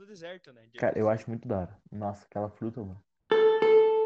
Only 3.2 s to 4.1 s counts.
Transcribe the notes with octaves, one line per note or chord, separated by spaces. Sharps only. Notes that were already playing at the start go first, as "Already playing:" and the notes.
A4
A4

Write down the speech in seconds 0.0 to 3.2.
deserto, né? De- Cara, eu acho muito da hora. Nossa, aquela fruta, mano.